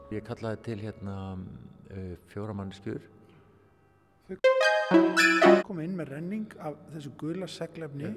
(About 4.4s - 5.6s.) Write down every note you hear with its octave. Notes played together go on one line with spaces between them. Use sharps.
C5
D#5 G#5 G6
F#3 E4
E6 F#6 G#6 A6 D7 D#7
G3 C#4 F4 F#4 D#5 E5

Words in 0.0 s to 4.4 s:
Ég kallaði til hérna uh, fjóramanniskjur Þau